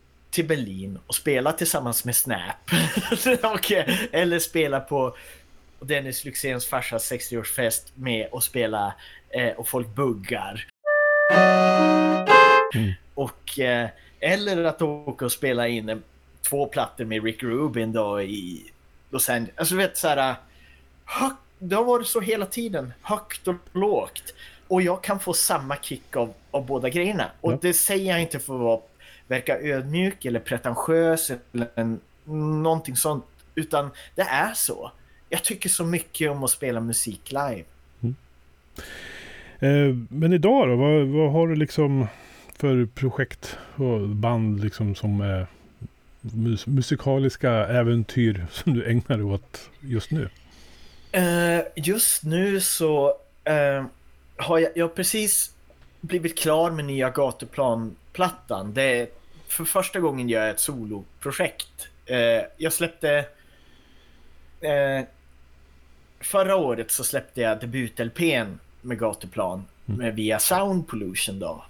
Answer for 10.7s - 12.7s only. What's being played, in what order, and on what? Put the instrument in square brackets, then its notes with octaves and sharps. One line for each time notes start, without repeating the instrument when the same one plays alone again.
[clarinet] D5
[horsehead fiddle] F#3 D#5
[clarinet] D#4
[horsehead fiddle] G#4 C5 [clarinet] A4